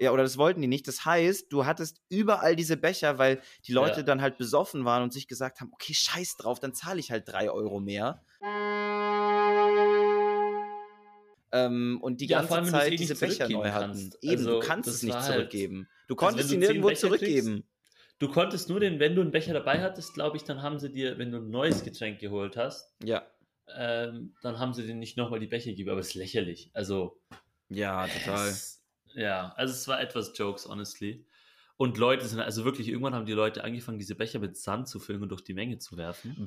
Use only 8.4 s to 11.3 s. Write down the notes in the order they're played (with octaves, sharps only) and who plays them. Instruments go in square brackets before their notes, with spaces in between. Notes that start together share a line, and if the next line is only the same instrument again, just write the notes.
[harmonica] G#3 G#4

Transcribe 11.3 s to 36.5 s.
Ähm, und die Ja, ganze allem, Zeit diese Becher neu hatten. kannst. Eben, Also, du kannst es nicht halt- zurückgeben. Du konntest wenn ihn nirgendwo Becher zurückgeben. Du konntest nur den, wenn du einen Becher dabei hattest, glaube ich, dann haben sie dir, wenn du ein neues Getränk geholt hast, Ja. Ähm, dann haben sie dir nicht nochmal die Becher gegeben, aber es ist lächerlich. Also, Ja, total. Es, ja, also es war etwas Jokes, honestly. Und Leute sind, also wirklich, irgendwann haben die Leute angefangen, diese Becher mit Sand zu füllen und durch die Menge zu werfen.